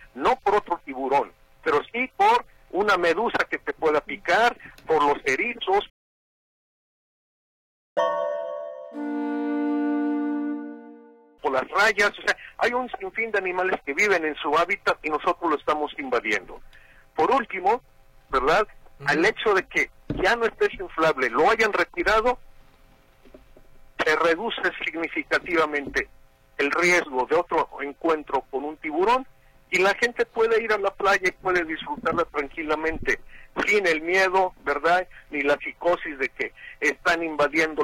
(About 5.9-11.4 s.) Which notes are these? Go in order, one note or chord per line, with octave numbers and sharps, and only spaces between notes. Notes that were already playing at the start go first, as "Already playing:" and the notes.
C5 D5 E5 A#5 C#6
A#3 D4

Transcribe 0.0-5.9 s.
No por otro tiburón, pero sí por una medusa que te pueda picar, por los erizos,